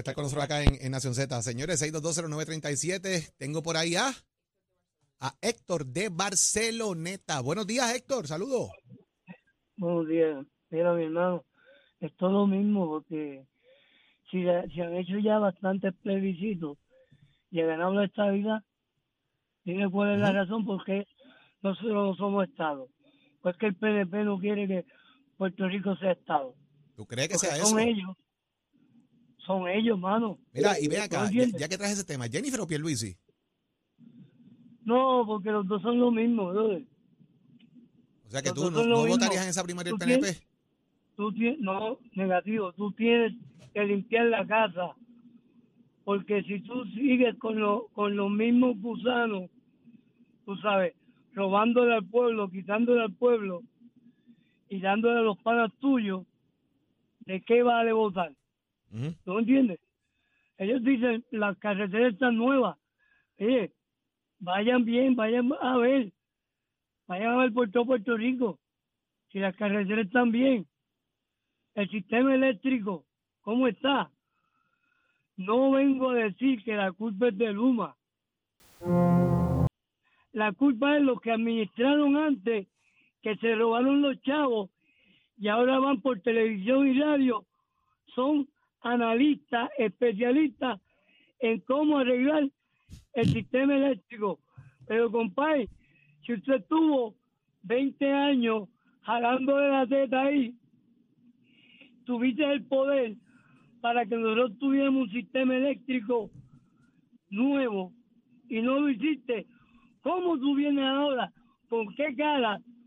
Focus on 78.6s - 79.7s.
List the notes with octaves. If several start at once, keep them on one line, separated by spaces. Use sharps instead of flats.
E2 C3 F3